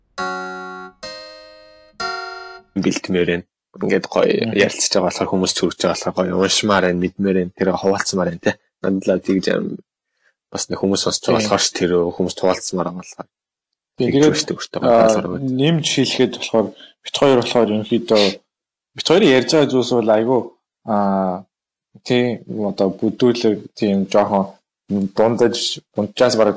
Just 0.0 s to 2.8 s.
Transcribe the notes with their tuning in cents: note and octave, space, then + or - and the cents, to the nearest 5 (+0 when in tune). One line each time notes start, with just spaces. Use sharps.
F#3 +0 C#4 +0
D#4 +0 C5 +0
F#4 +15 A#4 -30 F5 +0